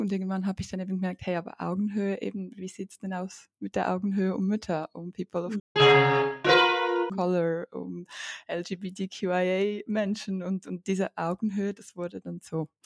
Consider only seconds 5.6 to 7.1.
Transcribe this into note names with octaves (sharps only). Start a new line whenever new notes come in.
C3 G#4
F4 A#4 B4